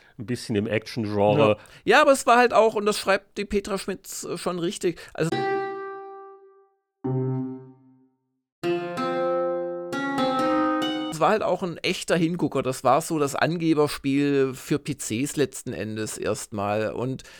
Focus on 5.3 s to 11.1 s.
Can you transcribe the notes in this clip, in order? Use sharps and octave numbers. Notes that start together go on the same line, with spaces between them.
G4
C3
F3
C4
C#4
C4
D#4
F#5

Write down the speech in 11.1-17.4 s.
es war halt auch ein echter Hingucker. Das war so das Angeberspiel für PCs letzten Endes erstmal. Und